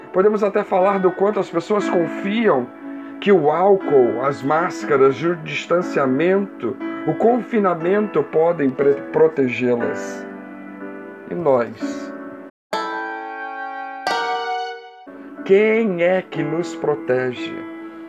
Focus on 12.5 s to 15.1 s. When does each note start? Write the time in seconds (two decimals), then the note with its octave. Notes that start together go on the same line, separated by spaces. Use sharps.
12.73 C#4 E4 A4 G5
14.07 G4 A#4 F#5